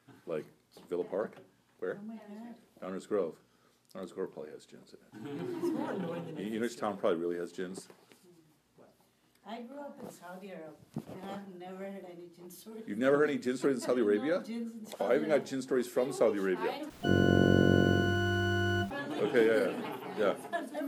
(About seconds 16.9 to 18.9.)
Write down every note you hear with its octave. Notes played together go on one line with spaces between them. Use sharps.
F#1 G2 F4 F#6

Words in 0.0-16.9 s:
Like Villa Park? Where? my. Downers Grove. Downers Grove probably has jinns in it. It's more annoying than You you know which town probably really has jinns? I grew up in Saudi Arabia, and I've never heard any jinn stories. You've never heard any jinn stories in Saudi No Arabia? jinns in Oh, I even Saudi got jinn stories from Saudi Arabia.